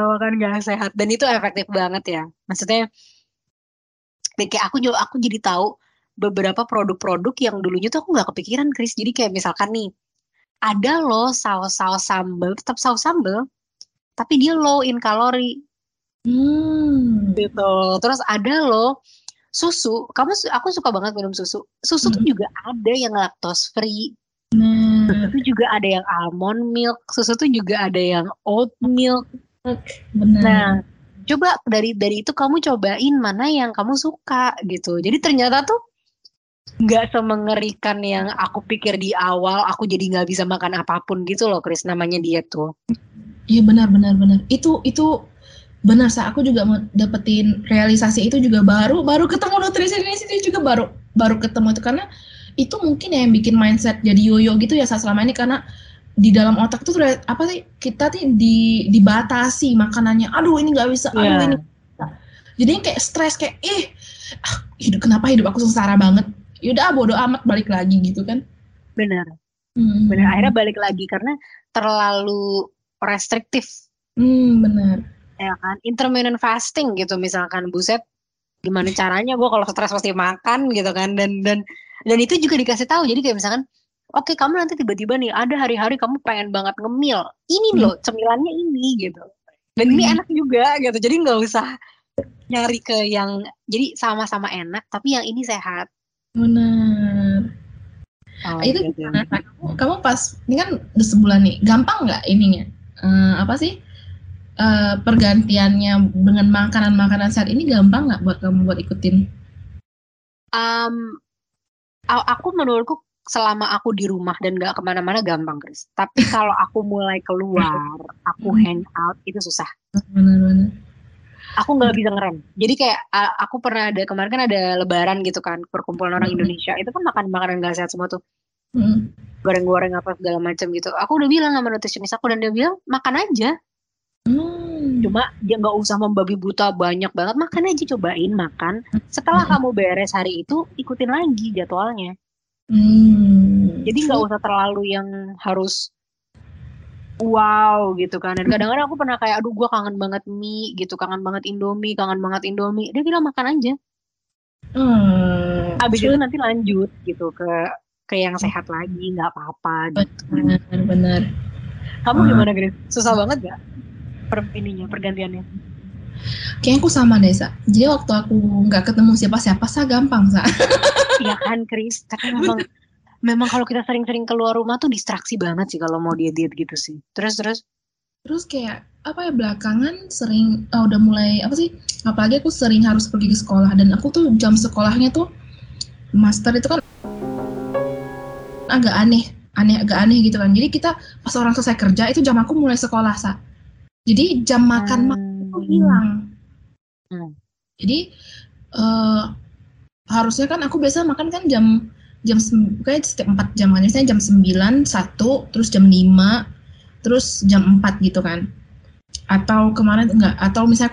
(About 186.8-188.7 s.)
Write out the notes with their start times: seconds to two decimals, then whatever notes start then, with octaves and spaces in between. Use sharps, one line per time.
187.04 C#2
187.22 C3
187.38 C#2
187.57 C3
187.74 C#3 C#5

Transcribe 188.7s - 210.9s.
agak aneh, aneh agak aneh gitu kan. Jadi kita pas orang selesai kerja itu jam aku mulai sekolah sa. Jadi jam makan hmm. Itu hilang. Hmm. Jadi uh, harusnya kan aku biasa makan kan jam jam kayak setiap 4 jam kan jam 9 1 terus jam 5 terus jam 4 gitu kan atau kemarin enggak atau misalnya